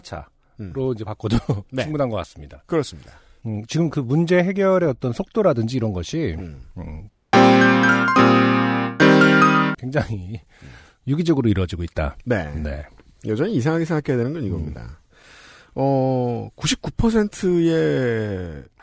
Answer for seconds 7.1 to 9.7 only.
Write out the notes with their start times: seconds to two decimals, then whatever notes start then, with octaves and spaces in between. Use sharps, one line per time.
7.33 A#2 G3 C4 G5
7.61 G6
7.83 G6
7.89 F6
8.08 C6
8.16 A#2 G3 C4 D#6
9.00 D#3 G3 C4 G6
9.21 F6
9.42 D#6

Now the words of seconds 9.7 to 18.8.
굉장히 유기적으로 이루어지고 있다. 네. 네. 여전히 이상하게 생각해야 되는 건 이겁니다. 어, 99%의